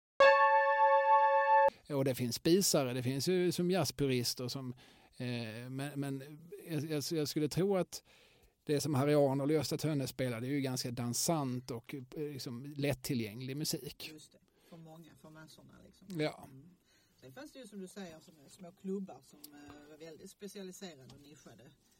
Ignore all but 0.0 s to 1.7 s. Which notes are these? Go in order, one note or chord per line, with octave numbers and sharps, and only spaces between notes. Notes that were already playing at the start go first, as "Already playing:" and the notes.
C#5 A5